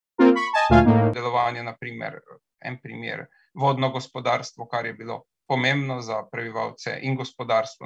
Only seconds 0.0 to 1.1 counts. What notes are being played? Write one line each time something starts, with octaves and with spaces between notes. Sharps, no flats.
A#3 C4 F4 A#4
B5 C#6
D#5 G#5 A5
D2 A#2 A3 F4 F5 G#5
A2 A#3 D#4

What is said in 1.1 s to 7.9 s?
delovanja, naprimer, en primer, vodno gospodarstvo, kar je bilo pomembno za prebivalce in gospodarstvo